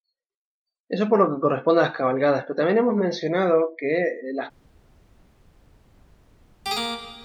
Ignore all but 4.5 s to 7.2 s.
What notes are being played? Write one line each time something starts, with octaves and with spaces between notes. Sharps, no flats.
G4
G#4
A#3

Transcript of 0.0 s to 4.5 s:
Eso por lo que corresponde a las cabalgadas, pero también hemos mencionado que eh, las